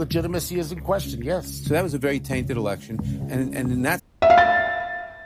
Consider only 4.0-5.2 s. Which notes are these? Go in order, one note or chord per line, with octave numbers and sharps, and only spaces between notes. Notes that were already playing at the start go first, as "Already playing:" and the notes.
E5
F5
A6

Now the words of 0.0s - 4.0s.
legitimacy is in question, yes. So that was a very tainted election. And, and in that